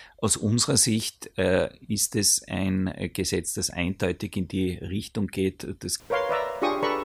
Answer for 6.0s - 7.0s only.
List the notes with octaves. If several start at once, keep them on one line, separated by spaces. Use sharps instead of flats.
A#4 B4 C#5 F5 C6
B4 D5 E5 A#5
D4 F4 G4 G#4 C#6 D#6
A4 B4 D5 A#5 B5 C#6